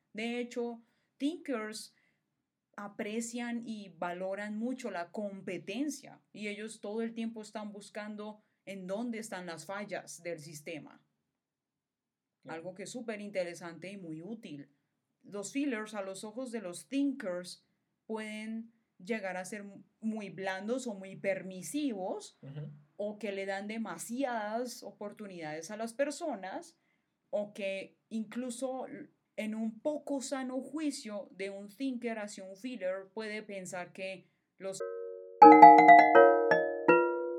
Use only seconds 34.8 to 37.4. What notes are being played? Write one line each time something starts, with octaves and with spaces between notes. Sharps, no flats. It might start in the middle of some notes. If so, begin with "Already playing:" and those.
Already playing: F#4 A#4 C#5
D#4 A#4 C#5 G#5
F#5
F5 G#5
F#5
F5
D#5 F#5
F4 A#4 C#5
D#5
F4 B4